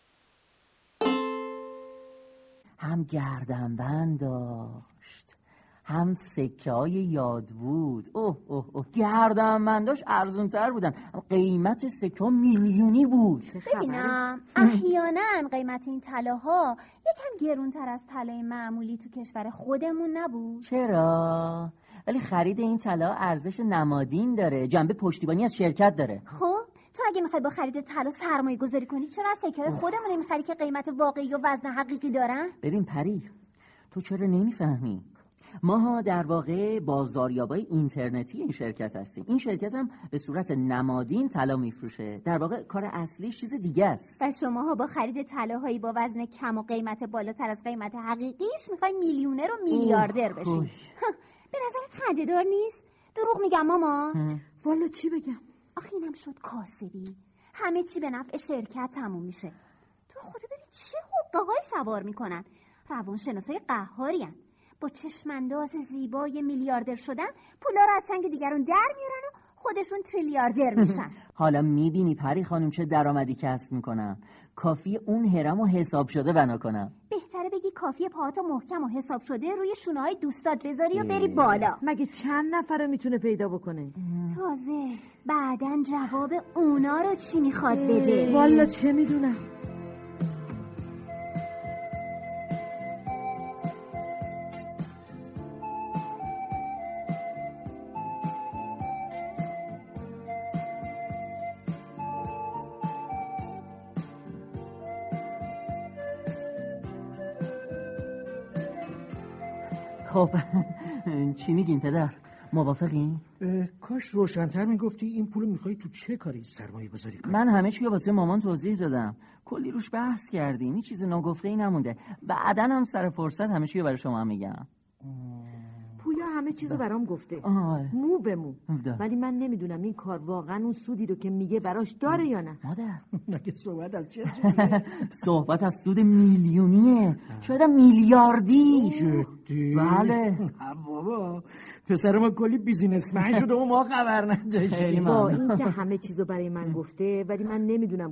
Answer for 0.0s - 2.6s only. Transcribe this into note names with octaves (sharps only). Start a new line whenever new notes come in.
C4 A4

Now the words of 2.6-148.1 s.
هم گردنبند داشت هم سکه های یاد بود. اوه اوه اوه. گردنبنداش ارزون تر بودن. قیمت سکه میلیونی بود. ببینم. احیانا قیمت این طلاها یکم گرونتر از طلای معمولی تو کشور خودمون نبود. چرا؟ ولی خرید این طلا ارزش نمادین داره. جنبه پشتیبانی از شرکت داره. خب تو اگه می‌خوای با خرید طلا سرمایه گذاری کنی چرا از سکه های خودمون نمی‌خری که قیمت واقعی و وزن حقیقی دارن؟ ببین پری تو چرا نمی‌فهمی؟ ماها در واقع بازاریابای اینترنتی این شرکت هستیم. این شرکت هم به صورت نمادین طلا میفروشه. در واقع کار اصلی چیز دیگه است. و شماها با خرید طلاهایی با وزن کم و قیمت بالاتر از قیمت حقیقیش می‌خوای میلیونر و میلیاردر بشی. به نظرت خنده‌دار نیست؟ دروغ میگم ماما. والا چی بگم؟ آخه اینم شد کاسبی. همه چی به نفع شرکت تموم میشه. تو خدا ببین چه حقوقای سوار می‌کنن. روانشناسای قهاری هن. با چشمانداز زیبای میلیاردر شدن پولا رو از چنگ دیگرون در میارن و خودشون تریلیاردر میشن. حالا می‌بینی پری خانم چه درآمدی کسب می‌کنم کافی اون هرم و حساب شده بنا کنم بهتره بگی کافی پاهاتو محکم و حساب شده روی شونه های دوستات بذاری و بری بالا. مگه چند نفر رو می‌تونه پیدا بکنه؟ تازه بعدا جواب اونا رو چی می‌خواد بده؟ والا چه می‌دونم؟ خب چی میگین پدر؟ موافقین اه، کاش روشنتر می‌گفتی این پول می‌خوای تو چه کاری سرمایه گذاری کنی؟ من همه چی واسه مامان توضیح دادم. کلی روش بحث کردیم. این چیز ناگفته ای نمونده. بعدا هم سر فرصت همه چی برای شما میگم. همه چیزو برام گفته. آه. مو به مو. ده. ولی من نمی‌دونم این کار واقعا اون سودی رو که میگه براش داره یا نه. مادر. مگه صحبت از چه سودیه؟ صحبت از سود میلیونیه. شاید میلیاردی. جدی؟ بله. بابا. پسر ما کلی بیزینسمن شده و ما خبر نداشتیم. با ممنون. این که همه چیزو برای من گفته ولی من نمی‌دونم